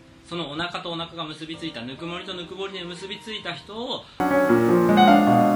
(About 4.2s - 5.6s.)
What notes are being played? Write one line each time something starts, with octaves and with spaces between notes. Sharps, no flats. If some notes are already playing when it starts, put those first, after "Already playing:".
Already playing: F#3 C#4 D4 F#5
C#4
A#2
F3
G#3
F#5
D4 F5
B2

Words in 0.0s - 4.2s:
そのお腹とお腹が結びついたぬくもりとぬくもりで結びついた人を